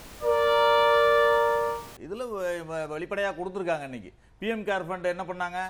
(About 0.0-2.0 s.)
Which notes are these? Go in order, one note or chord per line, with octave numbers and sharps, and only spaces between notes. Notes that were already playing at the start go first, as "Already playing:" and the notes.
A#4 D5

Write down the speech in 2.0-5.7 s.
இதுல வெளிப்படையா கொடுத்துருக்காங்க இன்னைக்கு. பிஎம் கேர் ஃபண்ட் என்ன பண்ணாங்க?